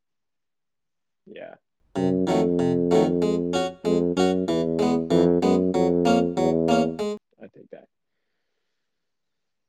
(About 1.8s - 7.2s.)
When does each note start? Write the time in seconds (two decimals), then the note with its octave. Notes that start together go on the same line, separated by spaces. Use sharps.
1.96 F#2 C3
2.27 F2 D#3 F#3 A3
2.59 C3
2.91 D#3 F#3 A3
3.22 G#3
3.53 C#4 F#4
3.85 F2 G#3
4.17 F#2 C#4 F#4
4.48 E2 E3
4.79 G#3 B3
5.11 F2 E3
5.42 F#2 G#3 B3
5.74 F2 F#3
6.05 A#3 C#4
6.37 E2 F#3
6.68 A#3 C#4
6.99 G#3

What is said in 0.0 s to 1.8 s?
Yeah,